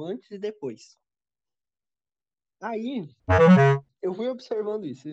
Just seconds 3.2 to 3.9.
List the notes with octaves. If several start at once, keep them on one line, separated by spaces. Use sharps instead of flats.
F#2
E3
F#3
C#3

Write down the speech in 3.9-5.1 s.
eu fui observando isso.